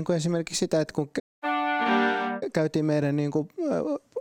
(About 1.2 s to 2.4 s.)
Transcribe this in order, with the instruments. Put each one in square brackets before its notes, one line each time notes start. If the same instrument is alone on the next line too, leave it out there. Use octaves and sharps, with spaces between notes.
[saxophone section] D4 [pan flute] F#5
[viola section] G3 A#3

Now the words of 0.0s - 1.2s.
kuin esimerkiksi sitä, että kun